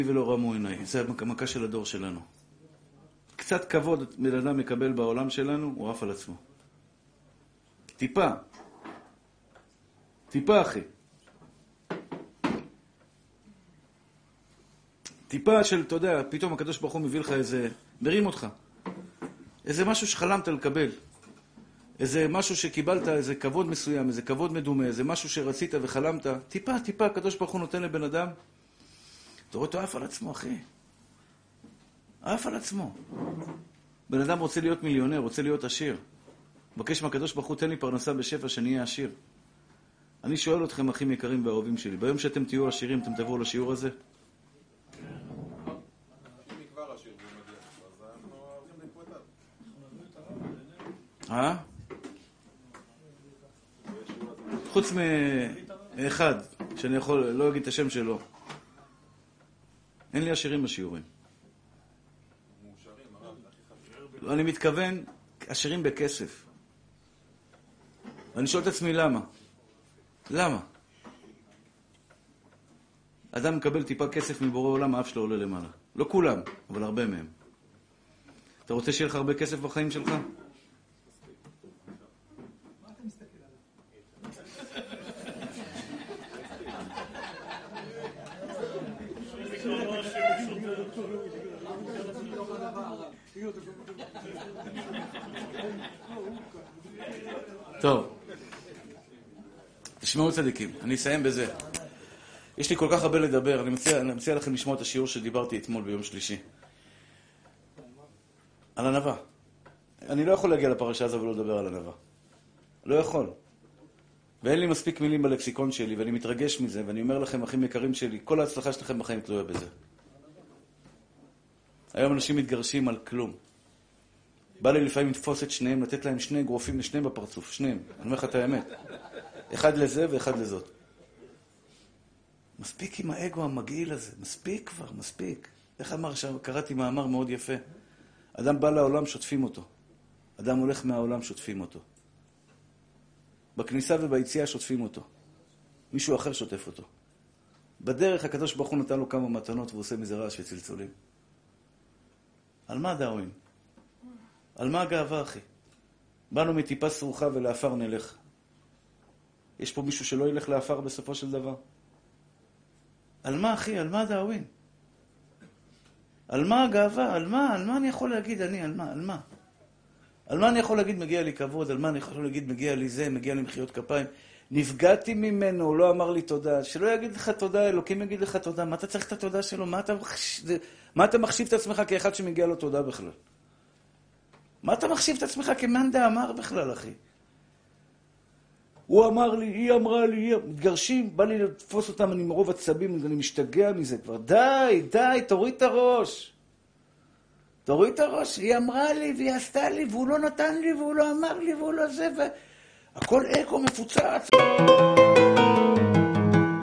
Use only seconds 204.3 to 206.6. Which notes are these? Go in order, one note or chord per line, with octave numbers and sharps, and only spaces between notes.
C5
B3 C#5
E3
C5
E3
A2 C5
A2 B4
B3 A#4
A3
G#2
E3
G#2
E3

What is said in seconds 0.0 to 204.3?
ולא רמו עיניי. זה המכה של הדור שלנו. קצת כבוד בן אדם מקבל בעולם שלנו, הוא עף על עצמו. טיפה. טיפה, אחי. טיפה של, אתה יודע, פתאום הקדוש ברוך הוא מביא לך איזה... מרים אותך. איזה משהו שחלמת לקבל. איזה משהו שקיבלת, איזה כבוד מסוים, איזה כבוד מדומה, איזה משהו שרצית וחלמת. טיפה, טיפה, הקדוש ברוך הוא נותן לבן אדם. אתה רואה אותו עף על עצמו, אחי. עף על עצמו. בן אדם רוצה להיות מיליונר, רוצה להיות עשיר. מבקש מהקדוש ברוך הוא, תן לי פרנסה בשפע, שאני אהיה עשיר. אני שואל אתכם, אחים יקרים ואהובים שלי, ביום שאתם תהיו עשירים, אתם תבואו לשיעור הזה? אה? חוץ מאחד, שאני יכול, לא אגיד את השם שלו. אין לי עשירים בשיעורים. לא, אני מתכוון, עשירים בכסף. ואני שואל את עצמי למה. למה? אדם מקבל טיפה כסף מבורא עולם, האף שלו עולה למעלה. לא כולם, אבל הרבה מהם. אתה רוצה שיהיה לך הרבה כסף בחיים שלך? טוב. תשמעו צדיקים, אני אסיים בזה. יש לי כל כך הרבה לדבר, אני מציע, אני מציע לכם לשמוע את השיעור שדיברתי אתמול ביום שלישי. על ענווה. אני לא יכול להגיע לפרשה הזו ולא לדבר על ענווה. לא יכול. ואין לי מספיק מילים בלקסיקון שלי, ואני מתרגש מזה, ואני אומר לכם, אחים יקרים שלי, כל ההצלחה שלכם בחיים תלויה בזה. היום אנשים מתגרשים על כלום. בא לי לפעמים לתפוס את שניהם, לתת להם שני אגרופים לשניהם בפרצוף, שניהם. אני אומר לך את האמת. אחד לזה ואחד לזאת. מספיק עם האגו המגעיל הזה, מספיק כבר, מספיק. איך אמר שם, קראתי מאמר מאוד יפה. אדם בא לעולם, שוטפים אותו. אדם הולך מהעולם, שוטפים אותו. בכניסה וביציאה שוטפים אותו. מישהו אחר שוטף אותו. בדרך הקדוש ברוך הוא נתן לו כמה מתנות והוא עושה מזה רעש וצלצולים. על מה דאווין? על מה הגאווה, אחי? באנו מטיפה סרוחה ולעפר נלך. יש פה מישהו שלא ילך לעפר בסופו של דבר? על מה, אחי? על מה דאווין? על מה הגאווה? על מה? על מה אני יכול להגיד אני? על מה? על מה? על מה אני יכול להגיד מגיע לי כבוד? על מה אני יכול להגיד מגיע לי זה? מגיע לי מחיאות כפיים? נפגעתי ממנו, הוא לא אמר לי תודה. שלא יגיד לך תודה, אלוקים יגיד לך תודה. מה אתה צריך את התודה שלו? מה אתה, מה אתה מחשיב את עצמך כאחד שמגיע לו תודה בכלל? מה אתה מחשיב את עצמך כמאן דאמר בכלל, אחי? הוא אמר לי, היא אמרה לי, היא... מתגרשים, בא לי לתפוס אותם, אני מרוב עצבים, אני משתגע מזה כבר. די, די, תוריד את הראש. תוריד את הראש, היא אמרה לי והיא עשתה לי והוא לא נתן לי והוא לא אמר לי והוא לא זה ו... הכל אקו מפוצץ,